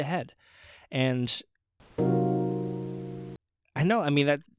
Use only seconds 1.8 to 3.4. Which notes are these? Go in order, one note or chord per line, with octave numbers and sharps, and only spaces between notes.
C3 F#3 D#4 F4 F#4 A#4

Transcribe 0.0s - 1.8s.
to head. And